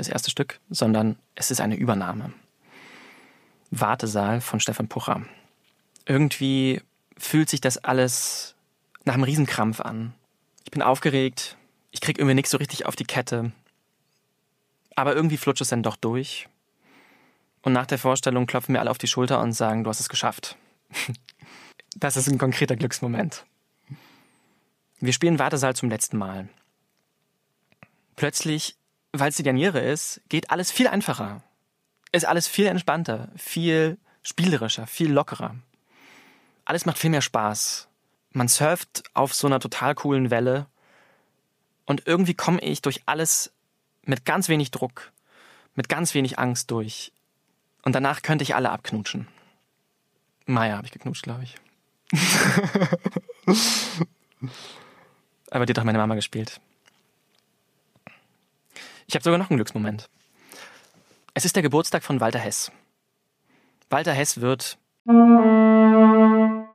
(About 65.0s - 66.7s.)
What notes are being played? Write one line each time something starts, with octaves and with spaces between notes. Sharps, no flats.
A#3
A#3
A3